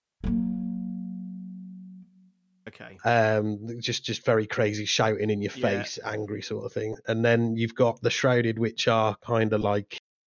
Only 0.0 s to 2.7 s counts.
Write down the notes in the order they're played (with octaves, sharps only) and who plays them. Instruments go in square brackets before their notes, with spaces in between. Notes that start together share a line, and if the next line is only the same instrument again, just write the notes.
[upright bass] F#3 A#3